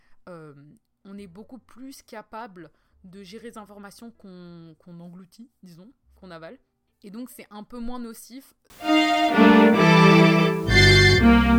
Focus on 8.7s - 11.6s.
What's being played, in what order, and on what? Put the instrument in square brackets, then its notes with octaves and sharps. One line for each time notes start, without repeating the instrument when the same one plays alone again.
[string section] D#4 F5
G3 A3 A#3 D4
E3 G3 E4 A4 D6
G1 F#4 G6 A6 C7
C2 A#3